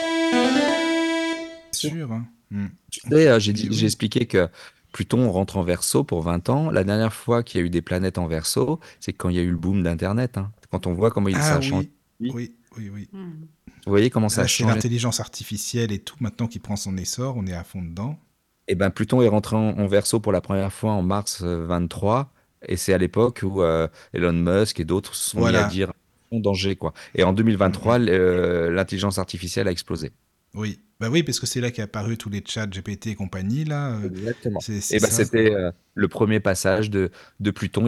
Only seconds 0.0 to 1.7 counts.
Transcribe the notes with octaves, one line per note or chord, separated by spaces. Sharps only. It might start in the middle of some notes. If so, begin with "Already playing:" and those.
Already playing: E4
B3
C4
D4
E4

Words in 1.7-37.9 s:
sûr. sûr. hein. Mm. Tu sais, j'ai expliqué que Pluton rentre en verso pour 20 ans. La dernière fois qu'il y a eu des planètes en verso, c'est quand il y a eu le boom d'Internet. hein. Quand on voit comment il, ça Ah a changé. oui, oui, oui, oui. Hmm. Vous voyez comment ça Là, a c'est changé? l'intelligence artificielle et tout maintenant qui prend son essor, on est à fond dedans. Eh ben, Pluton est rentré en, en Verseau pour la première fois en mars euh, 23, et c'est à l'époque où euh, Elon Musk et d'autres se sont mis à dire en danger quoi. Et en 2023, l- euh, l'intelligence artificielle a explosé. Oui, bah oui, parce que c'est là qu'est apparu tous les chats GPT et compagnie là. euh, Exactement. c'est c'est Et ben, c'était euh, le premier passage de, de Pluton.